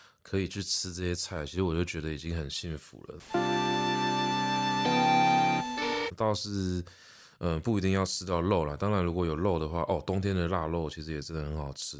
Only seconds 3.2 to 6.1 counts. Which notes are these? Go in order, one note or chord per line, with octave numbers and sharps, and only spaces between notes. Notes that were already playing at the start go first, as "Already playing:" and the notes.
C3 G3 D4 F4 A5
C#3 F3 B3 D#4 G5
D4 A4 A#4